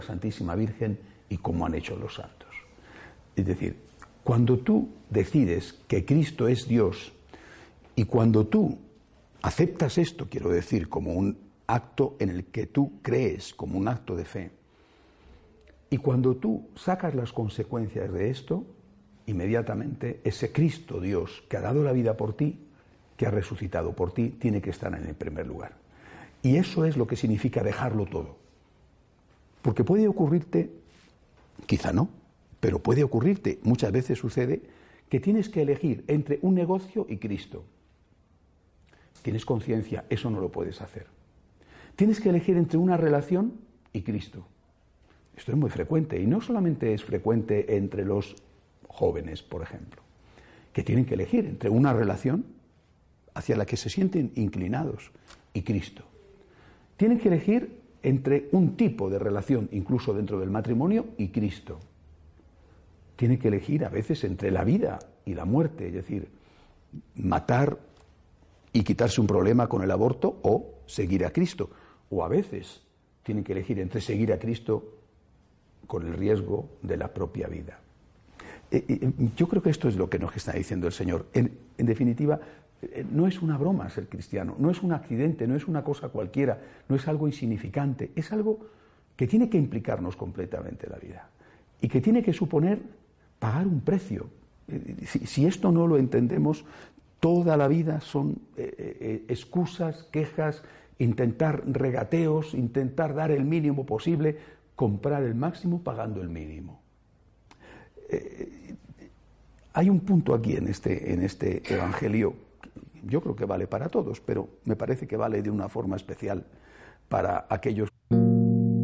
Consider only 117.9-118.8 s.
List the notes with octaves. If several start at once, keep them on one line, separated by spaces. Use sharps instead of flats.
A#2 F#3 A#3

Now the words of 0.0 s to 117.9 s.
Santísima Virgen y como han hecho los santos. Es decir, cuando tú decides que Cristo es Dios y cuando tú aceptas esto, quiero decir, como un acto en el que tú crees, como un acto de fe, y cuando tú sacas las consecuencias de esto, inmediatamente ese Cristo Dios que ha dado la vida por ti, que ha resucitado por ti, tiene que estar en el primer lugar. Y eso es lo que significa dejarlo todo. Porque puede ocurrirte, quizá no, pero puede ocurrirte, muchas veces sucede, que tienes que elegir entre un negocio y Cristo. Tienes conciencia, eso no lo puedes hacer. Tienes que elegir entre una relación y Cristo. Esto es muy frecuente y no solamente es frecuente entre los jóvenes, por ejemplo, que tienen que elegir entre una relación hacia la que se sienten inclinados y Cristo. Tienen que elegir entre un tipo de relación, incluso dentro del matrimonio, y Cristo. Tienen que elegir a veces entre la vida y la muerte, es decir, matar y quitarse un problema con el aborto o seguir a Cristo. O a veces tienen que elegir entre seguir a Cristo con el riesgo de la propia vida. Eh, eh, yo creo que esto es lo que nos está diciendo el Señor. En, definitiva, eh, no es una broma ser cristiano, no es un accidente, no es una cosa cualquiera, no es algo insignificante, es algo que tiene que implicarnos completamente la vida y que tiene que suponer pagar un precio. Eh, si, esto no lo entendemos, toda la vida son eh, excusas, quejas, intentar regateos, intentar dar el mínimo posible, comprar el máximo pagando el mínimo. hay un punto aquí en este, en este Evangelio yo creo que vale para todos, pero me parece que vale de una forma especial para aquellos